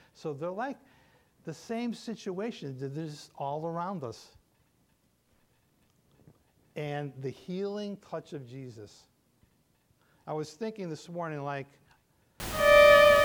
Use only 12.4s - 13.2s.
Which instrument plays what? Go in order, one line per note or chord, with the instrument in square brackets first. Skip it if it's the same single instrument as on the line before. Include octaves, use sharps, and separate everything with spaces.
[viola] D5 D#5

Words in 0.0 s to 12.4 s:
So they're like the same situation that is all around us and the healing touch of Jesus. I was thinking this morning, like,